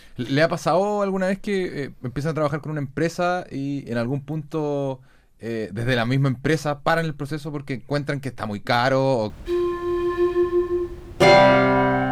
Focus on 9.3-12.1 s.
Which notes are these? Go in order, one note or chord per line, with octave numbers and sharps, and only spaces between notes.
F4
C3 G3 F5 F#5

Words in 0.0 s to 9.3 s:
¿Le ha pasado alguna vez que eh, empiezan a trabajar con una empresa y en algún punto eh, desde la misma empresa paran el proceso porque encuentran que está muy caro o